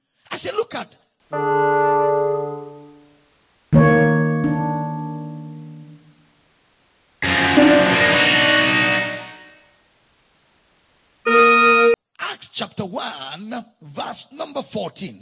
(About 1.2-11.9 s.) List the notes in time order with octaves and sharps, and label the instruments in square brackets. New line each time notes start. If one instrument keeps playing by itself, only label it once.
[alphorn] D3 [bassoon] D4 [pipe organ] G#4
[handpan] D#3 A#3 C#5
D4
[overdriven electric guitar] F#2 F3
[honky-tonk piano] D4
[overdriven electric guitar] B2 A#3
D#4 F#4
[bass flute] A#3 [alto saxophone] A#4 [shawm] D#6